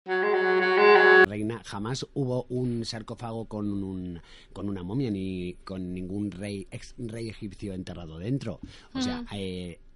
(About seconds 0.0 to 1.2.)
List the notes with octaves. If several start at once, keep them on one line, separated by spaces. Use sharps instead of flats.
F#3
G#3
F#3
F#3
G#3
F#3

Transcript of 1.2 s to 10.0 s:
reina. Jamás hubo un sarcófago con, un, con una momia ni con ningún rey, ex rey egipcio enterrado dentro. O sea, eh,